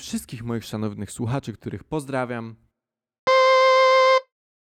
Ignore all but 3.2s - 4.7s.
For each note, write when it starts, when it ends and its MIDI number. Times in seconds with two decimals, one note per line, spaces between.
3.27 4.18 72